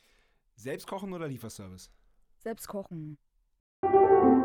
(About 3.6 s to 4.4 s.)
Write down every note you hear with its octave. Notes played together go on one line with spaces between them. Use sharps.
G4
G4
A4
F#4
C4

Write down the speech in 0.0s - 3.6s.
Selbst kochen oder Lieferservice? Selbst kochen.